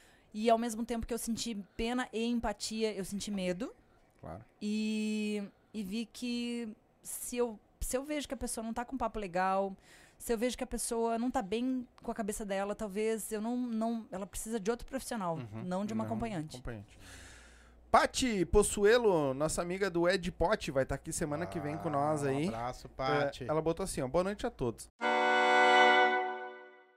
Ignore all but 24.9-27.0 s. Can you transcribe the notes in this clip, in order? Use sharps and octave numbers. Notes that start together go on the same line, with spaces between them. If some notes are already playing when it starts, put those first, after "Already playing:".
A#3 D4 F#4 B4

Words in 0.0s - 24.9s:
E ao mesmo tempo que eu senti pena e empatia, eu senti medo. Claro. E, e vi que se eu, se eu vejo que a pessoa não tá com um papo legal, se eu vejo que a pessoa não tá bem com a cabeça dela, talvez eu não. não ela precisa de outro profissional, Uhum. não de uma Não, acompanhante. acompanhante. Pati Possuelo, nossa amiga do Ed Pot, vai estar aqui semana que vem com nós Ah, aí. Um abraço, É, Paty. ela botou assim, ó, boa noite a todos.